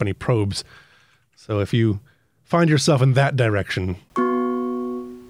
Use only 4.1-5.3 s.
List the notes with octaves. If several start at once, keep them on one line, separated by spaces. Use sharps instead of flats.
B3 F#4 C#6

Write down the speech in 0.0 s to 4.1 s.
any probes. So if you find yourself in that direction,